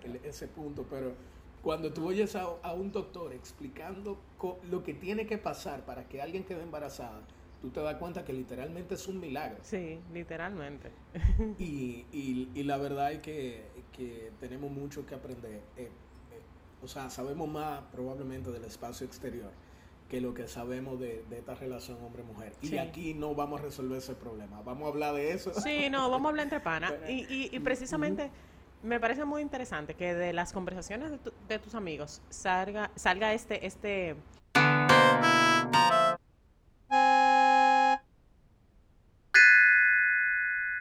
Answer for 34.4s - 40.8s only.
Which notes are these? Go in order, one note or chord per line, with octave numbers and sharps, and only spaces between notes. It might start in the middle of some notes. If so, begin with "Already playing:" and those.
D3 E3 B3
B2 A#3 C5
E4
F3 A#5
E5
C4 G#5
F#6 G#6 A6 B6 C7 D#7